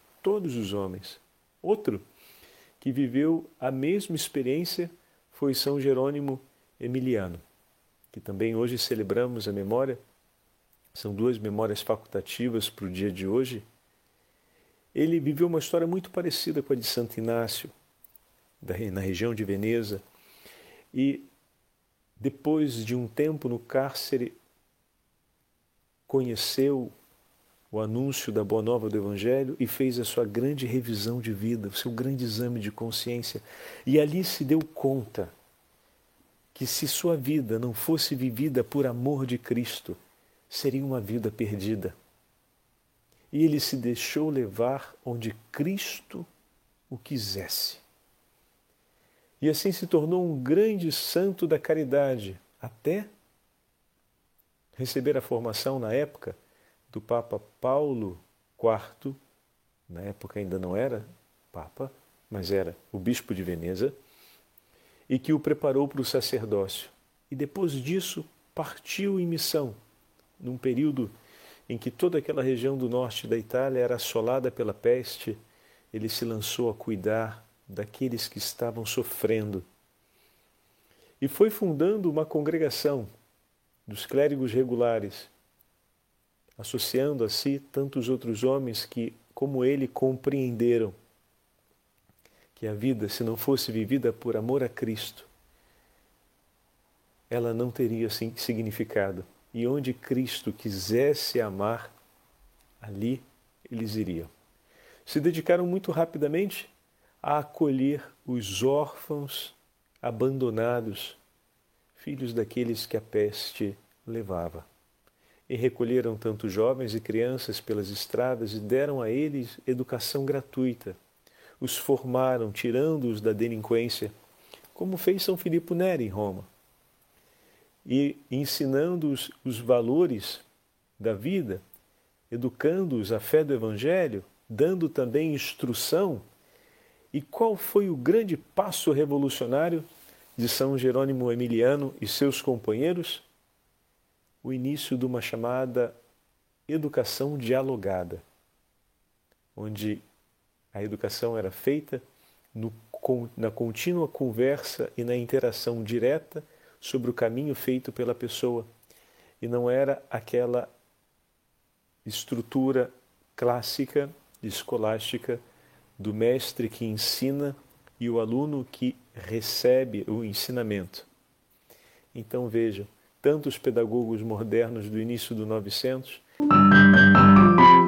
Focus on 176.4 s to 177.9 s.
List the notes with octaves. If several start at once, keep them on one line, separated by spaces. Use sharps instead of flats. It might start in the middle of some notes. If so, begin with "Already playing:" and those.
Already playing: D4
G2 E6
G2 G6
G2 G6
G2 E6
F3 D6
C3 B5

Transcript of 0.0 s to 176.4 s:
todos os homens. Outro que viveu a mesma experiência foi São Jerônimo Emiliano, que também hoje celebramos a memória. São duas memórias facultativas para o dia de hoje. Ele viveu uma história muito parecida com a de Santo Inácio, na região de Veneza, e depois de um tempo no cárcere, conheceu o anúncio da boa nova do Evangelho e fez a sua grande revisão de vida, o seu grande exame de consciência. E ali se deu conta que se sua vida não fosse vivida por amor de Cristo, seria uma vida perdida. E ele se deixou levar onde Cristo o quisesse. E assim se tornou um grande santo da caridade, até receber a formação na época do Papa Paulo IV, na época ainda não era Papa, mas era o Bispo de Veneza, e que o preparou para o sacerdócio. E depois disso partiu em missão, num período em que toda aquela região do norte da Itália era assolada pela peste, ele se lançou a cuidar daqueles que estavam sofrendo. E foi fundando uma congregação dos clérigos regulares, associando a si tantos outros homens que, como ele, compreenderam que a vida, se não fosse vivida por amor a Cristo, ela não teria significado. E onde Cristo quisesse amar, ali eles iriam. Se dedicaram muito rapidamente a acolher os órfãos abandonados filhos daqueles que a peste levava. E recolheram tanto jovens e crianças pelas estradas e deram a eles educação gratuita. Os formaram, tirando-os da delinquência, como fez São Filipe Neri em Roma. E ensinando-os os valores da vida, educando-os a fé do Evangelho, dando também instrução. E qual foi o grande passo revolucionário de São Jerônimo Emiliano e seus companheiros, o início de uma chamada educação dialogada, onde a educação era feita no, na contínua conversa e na interação direta sobre o caminho feito pela pessoa, e não era aquela estrutura clássica, escolástica, do mestre que ensina e o aluno que recebe o ensinamento. Então veja, tantos pedagogos modernos do início do 900